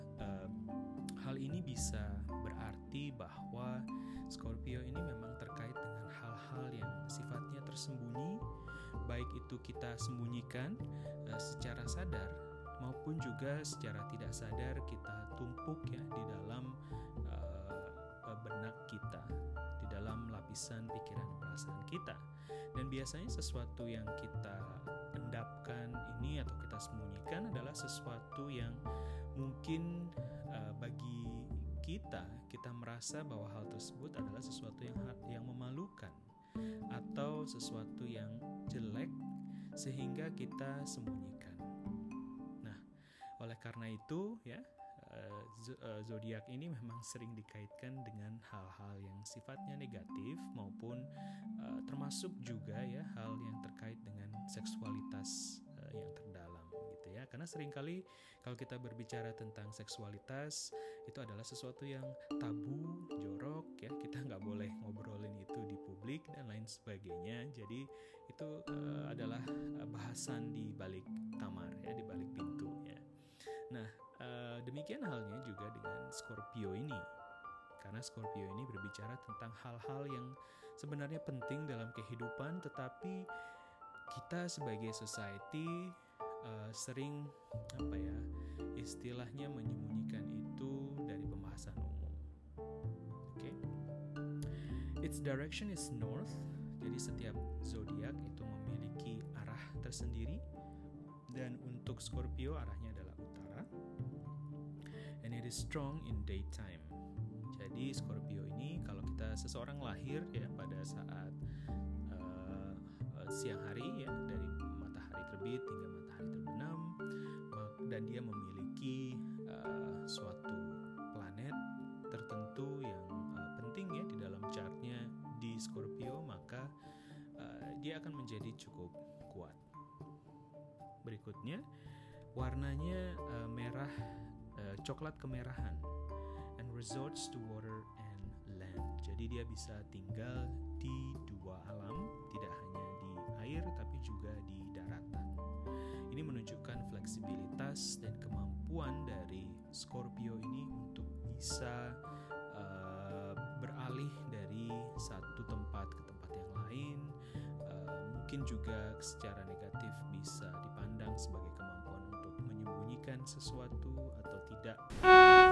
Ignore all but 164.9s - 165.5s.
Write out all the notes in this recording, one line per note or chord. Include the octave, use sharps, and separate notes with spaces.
F#4